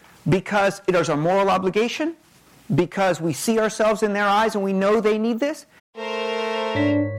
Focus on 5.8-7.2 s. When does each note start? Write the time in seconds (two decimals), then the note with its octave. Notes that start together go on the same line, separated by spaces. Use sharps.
5.97 A3 A#4 C5
6.75 G#2 D4 C#5 B6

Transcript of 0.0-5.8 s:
because it is our moral obligation, because we see ourselves in their eyes and we know they need this,